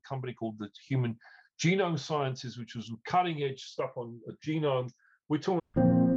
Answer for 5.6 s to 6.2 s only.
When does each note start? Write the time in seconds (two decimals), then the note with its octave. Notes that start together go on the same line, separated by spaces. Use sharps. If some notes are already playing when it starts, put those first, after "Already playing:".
5.76 A#2 F3 C4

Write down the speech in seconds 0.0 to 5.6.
company called the Human Genome Sciences, which was cutting edge stuff on a genome. We're talking